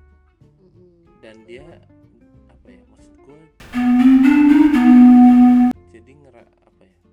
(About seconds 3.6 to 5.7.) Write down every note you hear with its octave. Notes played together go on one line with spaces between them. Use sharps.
B3
C4
D4
D#4
B3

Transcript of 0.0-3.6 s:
Mm-mm. dan dia apa ya maksud gue